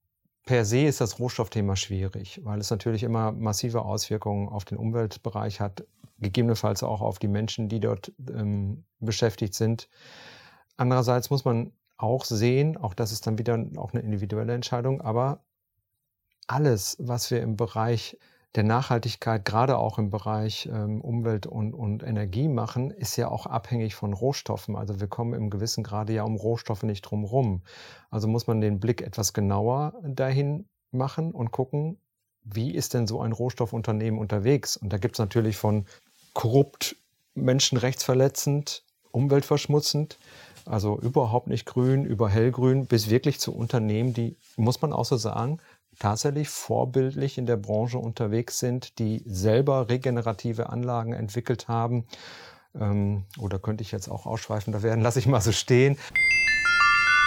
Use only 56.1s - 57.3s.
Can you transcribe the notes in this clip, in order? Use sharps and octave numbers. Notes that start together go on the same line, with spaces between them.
C7
E7
A6
F6
D6
C7
F#6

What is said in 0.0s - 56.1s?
per se ist das Rohstoffthema schwierig, weil es natürlich immer massive Auswirkungen auf den Umweltbereich hat, gegebenenfalls auch auf die Menschen, die dort ähm, beschäftigt sind. Andererseits muss man auch sehen, auch das ist dann wieder auch eine individuelle Entscheidung, aber alles, was wir im Bereich der Nachhaltigkeit, gerade auch im Bereich ähm, Umwelt und, und Energie machen, ist ja auch abhängig von Rohstoffen. Also wir kommen im gewissen Grade ja um Rohstoffe nicht drum rum. Also muss man den Blick etwas genauer dahin machen und gucken, wie ist denn so ein Rohstoffunternehmen unterwegs? Und da gibt's natürlich von korrupt, menschenrechtsverletzend, umweltverschmutzend, also überhaupt nicht grün, über hellgrün, bis wirklich zu Unternehmen, die, muss man auch so sagen, tatsächlich vorbildlich in der Branche unterwegs sind, die selber regenerative Anlagen entwickelt haben. Ähm, oder könnte ich jetzt auch ausschweifender werden, lasse ich mal so stehen.